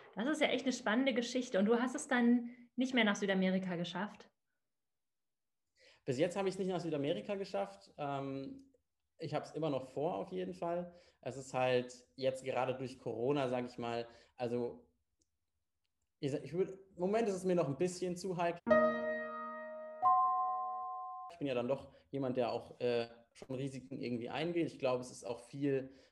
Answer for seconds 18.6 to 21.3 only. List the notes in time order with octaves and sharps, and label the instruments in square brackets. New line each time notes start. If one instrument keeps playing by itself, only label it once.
[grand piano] A#3 D#5
[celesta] F#5 C6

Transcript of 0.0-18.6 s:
Das ist ja echt eine spannende Geschichte. Und du hast es dann nicht mehr nach Südamerika geschafft? Bis jetzt habe ich es nicht nach Südamerika geschafft. Ähm, ich habe es immer noch vor, auf jeden Fall. Es ist halt jetzt gerade durch Corona, sage ich mal, also ich, ich würde, im Moment ist es mir noch ein bisschen zu hype.